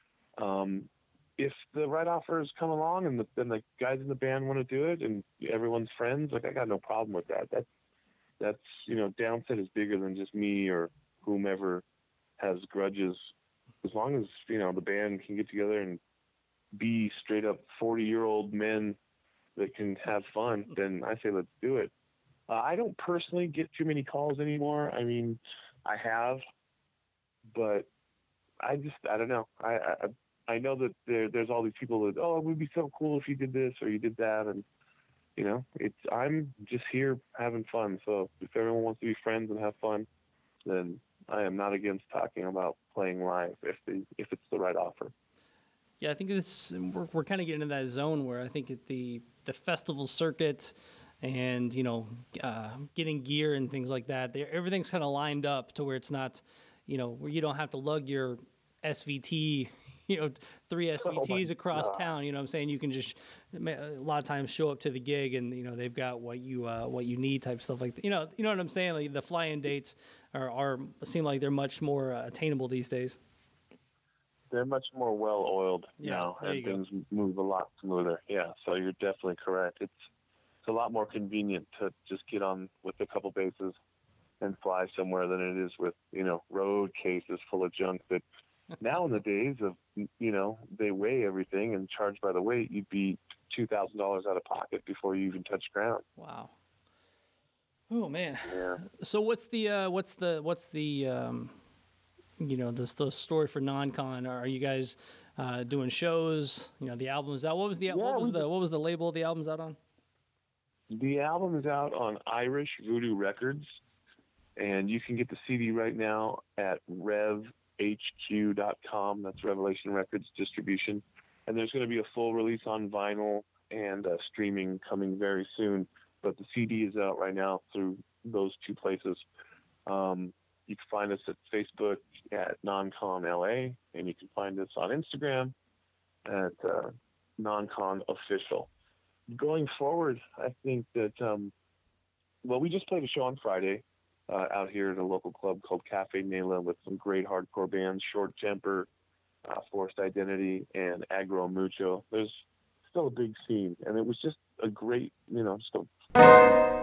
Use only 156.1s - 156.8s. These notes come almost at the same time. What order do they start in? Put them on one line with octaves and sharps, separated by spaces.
B3 D#4 C5